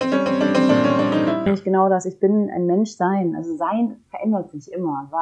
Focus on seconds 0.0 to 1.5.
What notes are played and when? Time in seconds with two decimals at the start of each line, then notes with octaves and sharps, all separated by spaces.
0.01 C4
0.12 G3 C#4
0.26 C4
0.41 G3 D4
0.55 C4
0.69 A#2 D4
0.84 C#4
0.99 G3 D4
1.12 D#4
1.27 E4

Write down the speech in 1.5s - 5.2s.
nämlich genau das. Ich bin ein Mensch sein. Also sein verändert sich immer.